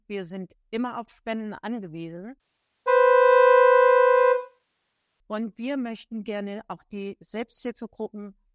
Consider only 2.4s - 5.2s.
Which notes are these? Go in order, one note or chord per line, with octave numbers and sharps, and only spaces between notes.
B4 C5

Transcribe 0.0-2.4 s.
Wir sind immer auf Spenden angewiesen.